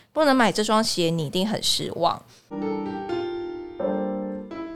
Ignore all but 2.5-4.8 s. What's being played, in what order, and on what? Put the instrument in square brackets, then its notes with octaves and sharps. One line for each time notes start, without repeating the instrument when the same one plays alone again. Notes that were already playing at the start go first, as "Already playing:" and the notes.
Already playing: [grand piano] E3 G3 D4 [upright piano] A#4
[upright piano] A4
G4
F4
[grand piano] G3 A#3 D4 A4 C5
[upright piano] E4